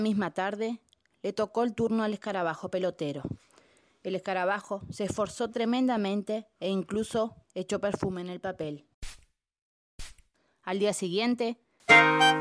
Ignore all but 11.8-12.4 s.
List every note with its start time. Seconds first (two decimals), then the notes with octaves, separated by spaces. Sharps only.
11.89 D#3 C4 D#4 A#4 F5
12.20 G5